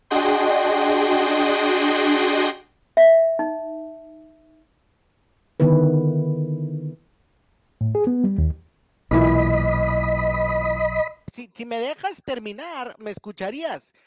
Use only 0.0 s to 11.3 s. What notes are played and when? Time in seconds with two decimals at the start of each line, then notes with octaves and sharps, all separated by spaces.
0.10 D4 F#4 G#4 D#5 G5 C6
2.97 E5
3.39 D#4
5.60 D3 D#3 B3 E4 B4
7.81 A2
7.95 G#4
8.07 B3
8.24 G3
8.38 D#2
9.11 B1 A#2 E3 E4 D#5 B5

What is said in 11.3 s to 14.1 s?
si, me dejas terminar, me escucharías.